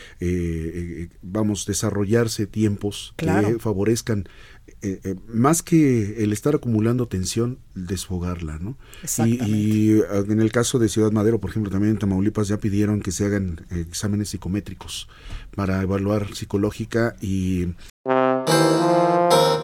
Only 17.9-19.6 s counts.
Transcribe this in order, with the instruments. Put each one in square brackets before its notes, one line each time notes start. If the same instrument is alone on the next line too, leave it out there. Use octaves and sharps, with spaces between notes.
[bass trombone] C3
[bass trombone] D#2 [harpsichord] D#3 E3 C5
[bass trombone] F3
[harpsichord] D#2 C4 A#4